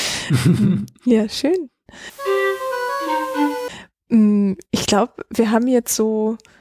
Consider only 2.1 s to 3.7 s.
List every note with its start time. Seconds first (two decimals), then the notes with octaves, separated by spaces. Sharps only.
2.19 C#5
2.25 G4 C5
2.60 C5
2.71 B4
2.88 C#5
3.00 E4
3.07 D#4 C5
3.20 C5
3.34 D4 B4
3.49 B4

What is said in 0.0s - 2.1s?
ja, schön.